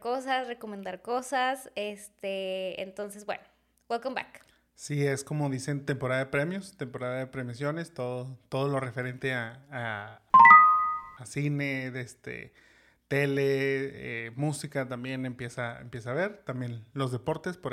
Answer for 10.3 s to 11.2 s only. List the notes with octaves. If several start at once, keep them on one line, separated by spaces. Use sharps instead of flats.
C6
A#5
B6
D#6